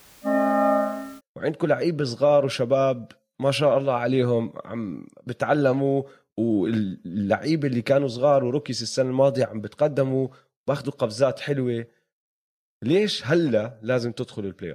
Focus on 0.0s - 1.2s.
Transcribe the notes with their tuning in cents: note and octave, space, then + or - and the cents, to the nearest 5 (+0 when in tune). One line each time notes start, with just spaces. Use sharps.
G#3 +40 C#4 -40 D#5 -40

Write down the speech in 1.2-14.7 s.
وعندكم لعيبة صغار وشباب ما شاء الله عليهم عم بتعلموا واللعيبة اللي كانوا صغار و rookies السنة الماضية عم بتقدموا باخذوا قفزات حلوة. ليش هلا لازم تدخلوا ال